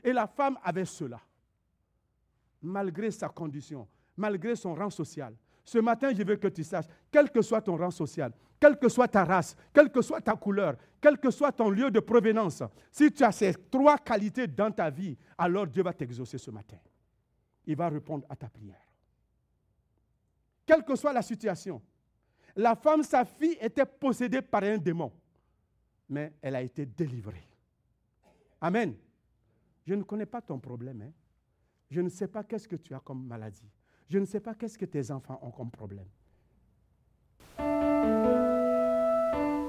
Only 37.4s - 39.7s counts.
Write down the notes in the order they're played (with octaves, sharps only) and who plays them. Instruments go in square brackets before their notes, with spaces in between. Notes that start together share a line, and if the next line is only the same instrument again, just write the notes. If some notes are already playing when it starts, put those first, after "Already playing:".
[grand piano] D4 [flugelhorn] E5
[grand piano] D4
A3
B3
[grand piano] D4 [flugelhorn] B4